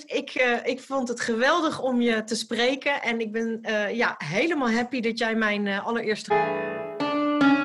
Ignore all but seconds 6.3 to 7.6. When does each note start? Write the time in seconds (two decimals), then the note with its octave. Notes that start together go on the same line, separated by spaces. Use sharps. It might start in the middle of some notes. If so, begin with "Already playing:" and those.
Already playing: G2 E3 A3 G#4
7.00 D4
7.41 C#4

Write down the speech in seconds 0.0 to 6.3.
ik, ik vond het geweldig om je te spreken. En ik ben ja, helemaal happy dat jij mijn allereerste